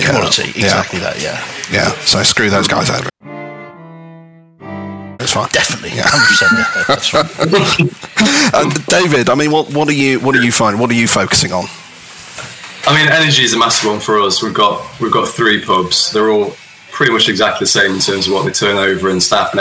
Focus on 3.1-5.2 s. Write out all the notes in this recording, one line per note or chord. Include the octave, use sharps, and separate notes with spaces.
D3 G#3 D4 F4
E3
G2 D3 D#3 E4 G4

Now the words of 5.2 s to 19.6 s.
It's fine. Definitely. Yeah. Hundred percent. That's right. uh, David, I mean, what what are you what are you finding? What are you focusing on? I mean, energy is a massive one for us. We've got we've got three pubs. They're all pretty much exactly the same in terms of what they turn over and staff and